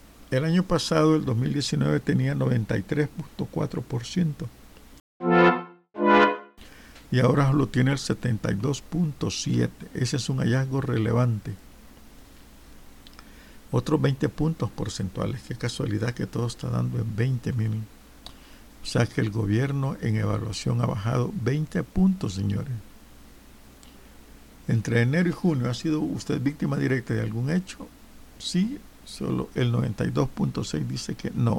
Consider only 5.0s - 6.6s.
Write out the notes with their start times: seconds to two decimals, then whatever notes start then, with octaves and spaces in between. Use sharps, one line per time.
5.22 F3 B3 F4 A4
5.97 G#3 D4 F4 B4